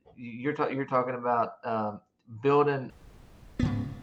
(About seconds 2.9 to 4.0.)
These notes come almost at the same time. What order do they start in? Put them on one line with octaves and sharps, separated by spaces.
B3 G#2 C#3